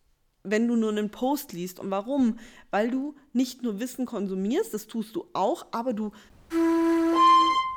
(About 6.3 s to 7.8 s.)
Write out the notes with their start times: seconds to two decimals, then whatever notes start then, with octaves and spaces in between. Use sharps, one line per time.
6.52 E4
7.16 C6